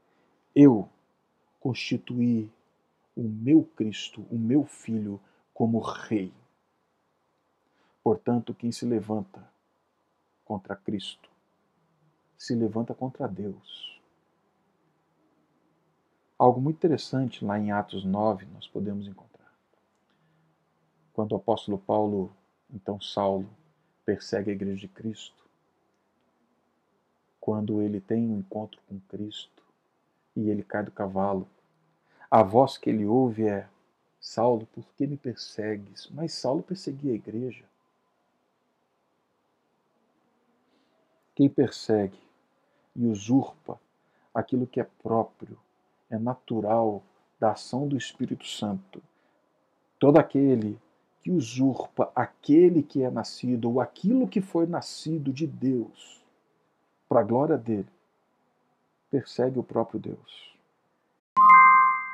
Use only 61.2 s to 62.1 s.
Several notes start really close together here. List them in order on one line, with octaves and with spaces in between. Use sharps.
C6 D#6 D6 C7 G6